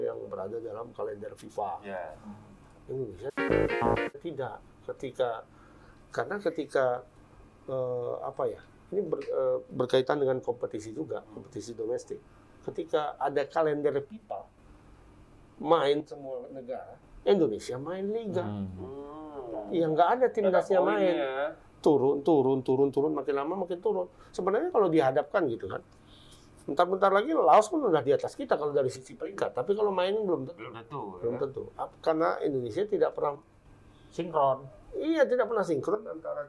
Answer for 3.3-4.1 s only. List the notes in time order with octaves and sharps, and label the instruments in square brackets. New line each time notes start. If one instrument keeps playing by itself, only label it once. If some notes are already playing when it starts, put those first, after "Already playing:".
[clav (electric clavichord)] C#4 G4 A#4
G#1 G4 A4 C#5
F4 G#4 A#4 C5
A1 A#2
D4 F4 A#4 B4 C#5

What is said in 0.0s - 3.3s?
yang berada dalam kalender FIFA. Ya. Indonesia